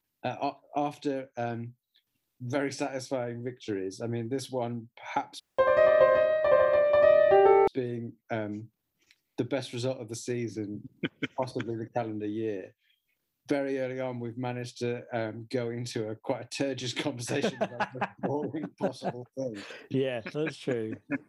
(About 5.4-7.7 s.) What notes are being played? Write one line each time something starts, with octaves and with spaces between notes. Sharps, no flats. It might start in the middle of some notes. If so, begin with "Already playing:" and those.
C5
D5
D#5
D5
C5
D#5
D5
C5
D5
D5
D5
D#5
G4
A4